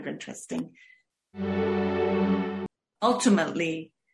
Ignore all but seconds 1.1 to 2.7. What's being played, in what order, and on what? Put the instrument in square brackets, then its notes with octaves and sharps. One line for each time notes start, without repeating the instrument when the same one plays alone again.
[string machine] F#2 G3 F#4 A4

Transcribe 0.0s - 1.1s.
of interesting